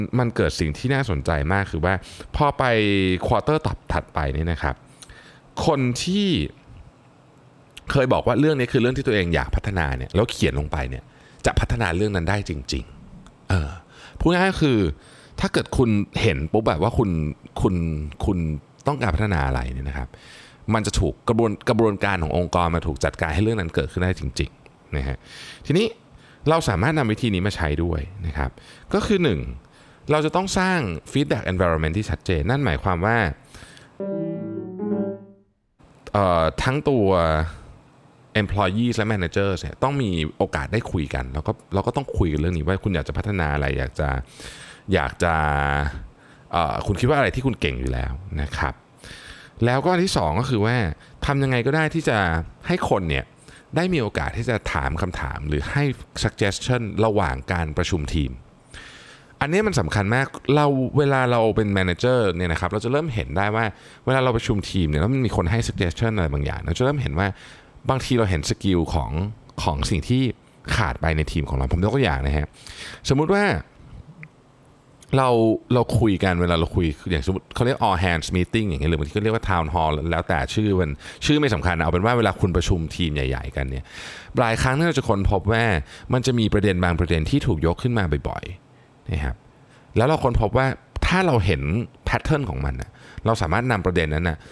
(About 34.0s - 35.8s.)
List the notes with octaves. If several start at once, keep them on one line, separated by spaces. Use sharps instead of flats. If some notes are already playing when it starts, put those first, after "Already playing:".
Already playing: G3
E3
A2
F#3
A2 G#3
G3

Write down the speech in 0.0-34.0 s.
มันเกิดสิ่งที่น่าสนใจมากคือว่าพอไป quarter ตับถัดไปนี่นะครับ คนที่เคยบอกว่าเรื่องนี้คือเรื่องที่ตัวเองอยากพัฒนาเนี่ยแล้วเขียนลงไปเนี่ยจะพัฒนาเรื่องนั้นได้จริงๆ เออพูดง่ายๆคือถ้าเกิดคุณเห็นปุ๊บแบบว่าคุณคุณคุณต้องการพัฒนาอะไรเนี่ยนะครับมันจะถูกกระบวนกระบวนการขององค์กรมาถูกจัดการให้เรื่องนั้นเกิดขึ้นได้จริง ๆนะฮะทีนี้เราสามารถนำวิธีนี้มาใช้ด้วยนะครับก็คือ 1 เราจะต้องสร้าง feedback environment ที่ชัดเจน นั่นหมายความว่า